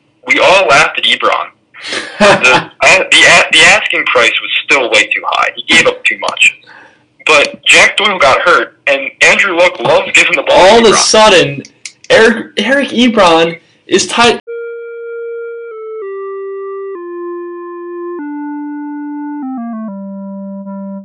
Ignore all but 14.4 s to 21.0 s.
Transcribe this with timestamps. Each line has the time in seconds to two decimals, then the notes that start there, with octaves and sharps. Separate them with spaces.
14.47 A#4
15.71 A4
16.02 G4
16.95 F4
18.19 D4
19.43 C4
19.58 A#3
19.73 A3
19.88 G3
20.65 G3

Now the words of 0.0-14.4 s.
we all laughed at Ebron. The, the the asking price was still way too high. He gave up too much. But Jack Doyle got hurt, and Andrew Luck loves giving the ball. All to of a sudden, Eric Eric Ebron is tied.